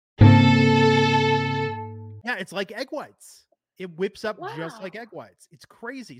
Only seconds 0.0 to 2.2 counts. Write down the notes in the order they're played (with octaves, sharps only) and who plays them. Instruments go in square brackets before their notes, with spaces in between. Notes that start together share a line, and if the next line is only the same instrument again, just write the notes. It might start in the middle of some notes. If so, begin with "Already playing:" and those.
[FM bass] G#2 [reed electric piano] C#3 C4 [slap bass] A#3 [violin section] A4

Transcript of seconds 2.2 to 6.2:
Yeah, it's like egg whites. It whips up wow. just like egg whites. It's crazy.